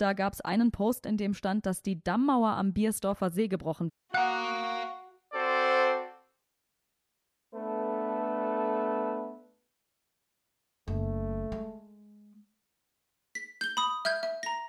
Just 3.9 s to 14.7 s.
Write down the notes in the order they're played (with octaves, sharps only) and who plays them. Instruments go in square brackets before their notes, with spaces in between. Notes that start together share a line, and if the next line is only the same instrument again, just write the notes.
[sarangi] F#4 [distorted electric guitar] F5 A#5 [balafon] F#5 [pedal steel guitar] D#6 F#6
[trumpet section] C4 F#4 A4 C5 D5
[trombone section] A3 B3 D4 A4 B4
[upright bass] F#1 [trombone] A3
[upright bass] G#3
[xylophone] B6
G6 G7
B5 D#6
E5 F6 G6 G#6
E5
A#5 A#6